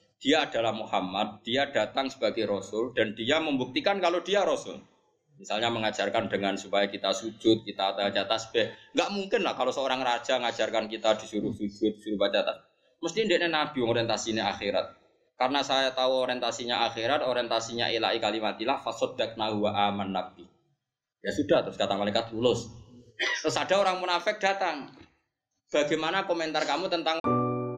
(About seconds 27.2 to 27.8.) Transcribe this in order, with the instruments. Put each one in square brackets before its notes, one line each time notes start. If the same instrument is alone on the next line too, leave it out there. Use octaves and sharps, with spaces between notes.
[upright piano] B2 B3 D4 D6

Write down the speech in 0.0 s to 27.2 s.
dia adalah Muhammad, dia datang sebagai Rasul dan dia membuktikan kalau dia Rasul. Misalnya mengajarkan dengan supaya kita sujud, kita baca tasbih. Enggak mungkin lah kalau seorang raja mengajarkan kita disuruh sujud, disuruh baca tasbih. Mesti dia nabi orientasinya akhirat. Karena saya tahu orientasinya akhirat, orientasinya ilahi kalimatilah fasodak wa aman nabi. Ya sudah, terus kata malaikat lulus. Terus ada orang munafik datang. Bagaimana komentar kamu tentang